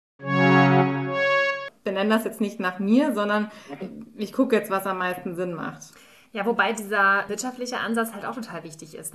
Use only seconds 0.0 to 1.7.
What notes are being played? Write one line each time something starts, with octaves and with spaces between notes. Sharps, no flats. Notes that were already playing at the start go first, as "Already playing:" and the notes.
C#3 F#3 C#4 C#5
C#5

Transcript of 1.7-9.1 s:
benenne das jetzt nicht nach mir, sondern ich gucke jetzt, was am meisten Sinn macht. Ja, wobei dieser wirtschaftliche Ansatz halt auch total wichtig ist.